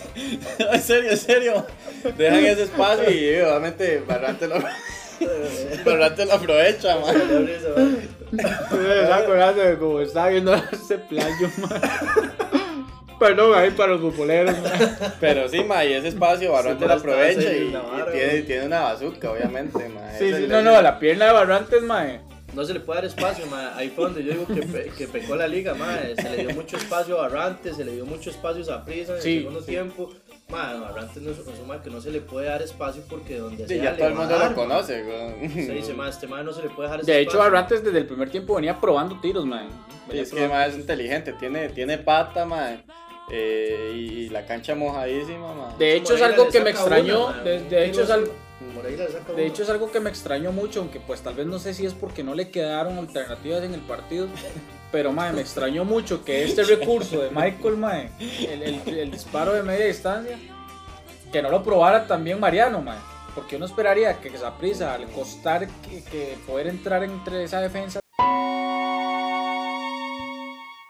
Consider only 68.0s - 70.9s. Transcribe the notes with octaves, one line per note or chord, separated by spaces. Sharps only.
C4 F#4 C#5 A#5 B5 C#6